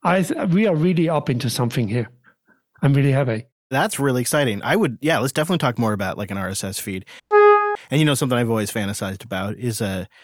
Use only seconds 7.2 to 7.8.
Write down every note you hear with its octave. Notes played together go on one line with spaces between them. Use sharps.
G#4